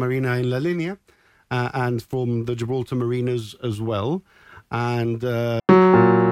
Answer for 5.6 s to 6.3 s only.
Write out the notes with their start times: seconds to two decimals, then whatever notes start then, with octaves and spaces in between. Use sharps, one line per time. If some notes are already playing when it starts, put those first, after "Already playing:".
5.69 F#3
5.93 A#2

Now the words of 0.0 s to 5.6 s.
Marina in La Linea, uh, and from the Gibraltar marinas as well. And